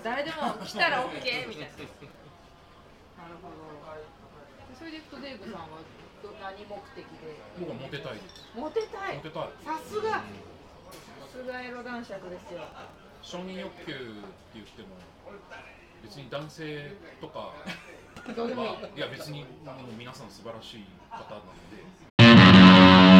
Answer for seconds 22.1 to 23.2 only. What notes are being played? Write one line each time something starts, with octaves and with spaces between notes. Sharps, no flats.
A#2
F#2
F#2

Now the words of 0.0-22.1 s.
誰でも来たら OK みたいな なるほど。それでいくとデーブさんはど何目的で？僕はモテたい。です。モテたい？モテたい。さすが。さすがエロ男爵ですよ。承認欲求って言っても別に男性とかどうでもいい。はいや別にあの皆さん素晴らしい方なので、